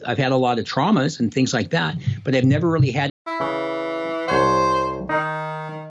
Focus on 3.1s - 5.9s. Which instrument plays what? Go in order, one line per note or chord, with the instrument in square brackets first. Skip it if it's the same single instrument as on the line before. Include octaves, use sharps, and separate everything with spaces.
[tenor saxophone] E4
[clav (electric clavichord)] C#3 [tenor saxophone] E3
[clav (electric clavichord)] C2 C#5 F#5 [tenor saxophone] C5
[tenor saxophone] D#3 [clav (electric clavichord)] D#4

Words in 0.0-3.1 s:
I've had a lot of traumas and things like that, but I've never really had